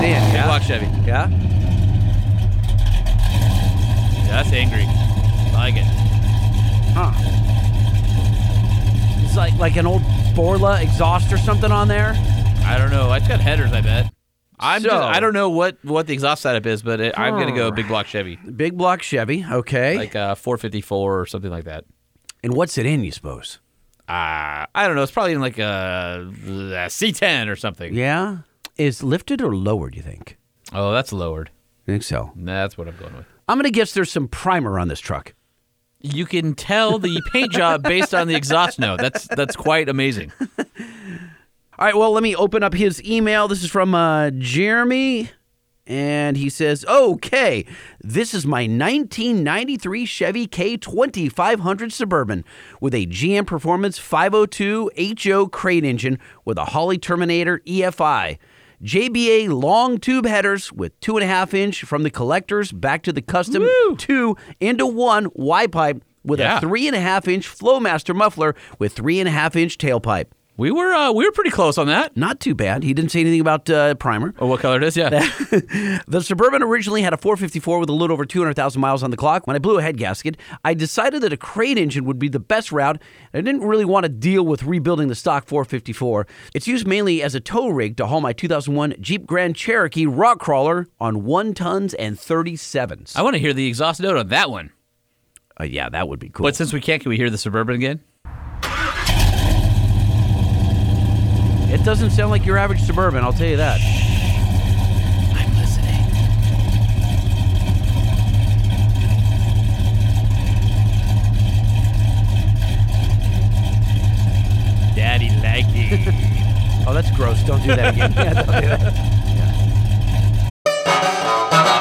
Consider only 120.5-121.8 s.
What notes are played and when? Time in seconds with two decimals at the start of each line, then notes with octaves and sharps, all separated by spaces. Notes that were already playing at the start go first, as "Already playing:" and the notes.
120.66 D5
120.86 F#2 C#3 F#3
121.02 F#3 G4
121.21 F#2 A2
121.51 D#3 G3
121.64 A#2 F#3